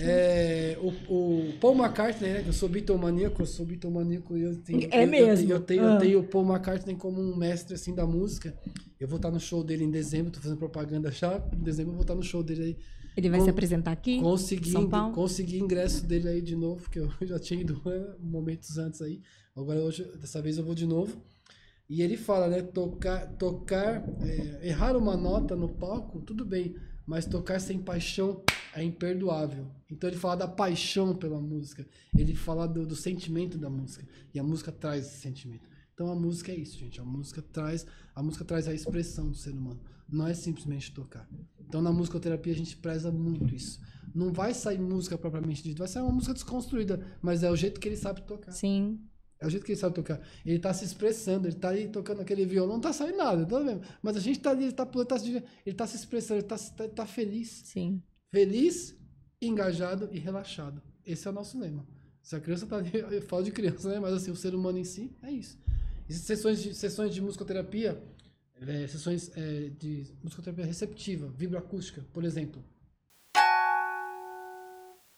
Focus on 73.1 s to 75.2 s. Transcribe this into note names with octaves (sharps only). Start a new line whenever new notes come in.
F#4 G#5 A5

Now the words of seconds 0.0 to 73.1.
É, o, o, Paul McCartney, né? Eu sou bitomaníaco, eu sou bitomaníaco eu tenho. É eu, mesmo. Eu, eu, tenho, ah. eu tenho o Paul McCartney como um mestre assim da música. Eu vou estar no show dele em dezembro, tô fazendo propaganda já. Em dezembro eu vou estar no show dele aí. Ele vai com, se apresentar aqui? Consegui, São Paulo? consegui ingresso dele aí de novo, que eu já tinha ido né, momentos antes aí. Agora hoje, dessa vez eu vou de novo. E ele fala, né? Tocar, tocar é, errar uma nota no palco, tudo bem, mas tocar sem paixão é imperdoável. Então ele fala da paixão pela música, ele fala do, do sentimento da música, e a música traz esse sentimento. Então a música é isso, gente. A música traz, a música traz a expressão do ser humano. Não é simplesmente tocar. Então na musicoterapia a gente preza muito isso. Não vai sair música propriamente dita, vai sair uma música desconstruída, mas é o jeito que ele sabe tocar. Sim. É o jeito que ele sabe tocar. Ele tá se expressando, ele tá ali tocando aquele violão, não tá saindo nada, tá vendo? Mas a gente tá ali, ele tá, ele tá, ele tá se expressando, ele tá, tá, tá feliz. Sim. Feliz, engajado e relaxado. Esse é o nosso lema. Se a criança tá ali, eu falo de criança, né? Mas assim, o ser humano em si é isso. Existem sessões de, sessões de musicoterapia, é, sessões é, de musicoterapia receptiva, vibroacústica, por exemplo.